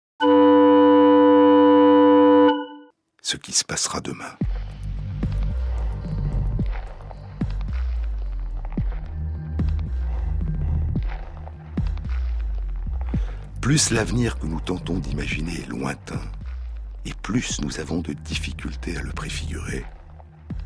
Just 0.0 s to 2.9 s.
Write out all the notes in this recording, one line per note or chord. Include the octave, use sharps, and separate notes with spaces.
D4 B4 B5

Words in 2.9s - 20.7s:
ce qui se passera demain. Plus l'avenir que nous tentons d'imaginer est lointain, et plus nous avons de difficultés à le préfigurer.